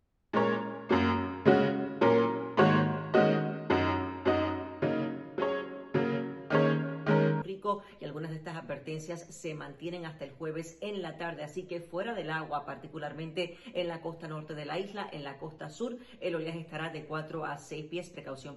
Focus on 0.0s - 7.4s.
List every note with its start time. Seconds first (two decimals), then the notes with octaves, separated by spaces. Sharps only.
0.33 A#2 G#3 C#4 A#4 C#5
0.89 F#2 F#3 A#3
1.45 C#3 G#3 C#4 F#4
2.01 A#2 F#3 C#4 A#4
2.57 G#2 D#3 A#3 F#4 C#5
3.14 D#3 G#3 C#4 F#4 D#5
3.70 F#2 F#3 D#4 F#4
4.25 F#2 F#3 D#4 F#4 D#5
4.82 C#3 F#3 A#3 D#4
5.38 F#3 C#4 G#4 C#5
5.94 C#3 F#3 A#3
6.50 D#3 A#3 C#4 G#4 C#5
7.06 D#3 G#3 C#4 A#4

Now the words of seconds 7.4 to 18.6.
Rico y algunos algunas de estas advertencias se mantienen hasta el jueves en la tarde, así que fuera del agua, particularmente en la costa norte de la isla, en la costa sur, el oleaje estará de 4 a 6 pies, precaución